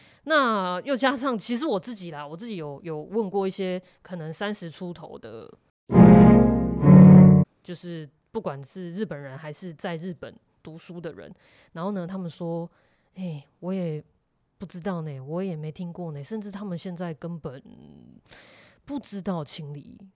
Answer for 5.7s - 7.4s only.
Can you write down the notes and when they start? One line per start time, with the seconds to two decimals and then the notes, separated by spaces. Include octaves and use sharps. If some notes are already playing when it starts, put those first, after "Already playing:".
5.93 C2 A#2 F3 G#3
6.81 F#2 D3 F#3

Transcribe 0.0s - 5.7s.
那又加上其实我自己啦，我自己有有问过一些可能三十出头的，